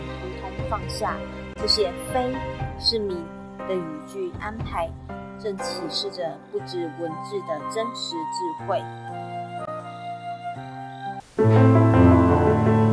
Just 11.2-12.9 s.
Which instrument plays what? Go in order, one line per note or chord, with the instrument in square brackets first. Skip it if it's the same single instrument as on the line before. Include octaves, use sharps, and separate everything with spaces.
[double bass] A2 [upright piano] A3
[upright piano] C4
E4
[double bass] F2 [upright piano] C4
[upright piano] E4
D3
[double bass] A2 [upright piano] A3
[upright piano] A3